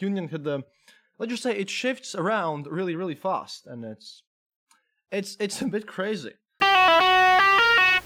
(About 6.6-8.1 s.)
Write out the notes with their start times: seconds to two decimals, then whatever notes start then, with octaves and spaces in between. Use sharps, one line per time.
6.62 G4
6.75 F#4
6.88 E4
7.00 F#4
7.39 G4
7.58 A#4
7.78 F#4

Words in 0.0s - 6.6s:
Union had, uh, let's just say, it shifts around really, really fast, and it's it's it's a bit crazy.